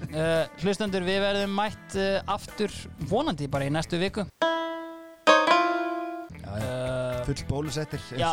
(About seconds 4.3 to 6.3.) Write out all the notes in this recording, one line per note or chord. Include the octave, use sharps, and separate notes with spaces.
E4
D#4 C5 C#5
E4 F4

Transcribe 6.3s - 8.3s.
Já, já. Uh, full bólusettir eins Já.